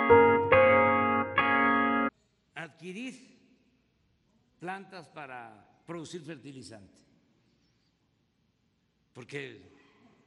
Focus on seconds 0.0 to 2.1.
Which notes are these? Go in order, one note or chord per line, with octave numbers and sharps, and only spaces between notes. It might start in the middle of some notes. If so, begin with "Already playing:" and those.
Already playing: A#3 C#4 G#4 C#5
A#4
A#3 C#4 G#4 C5 C#5
A#3 C#4 G#4 C#5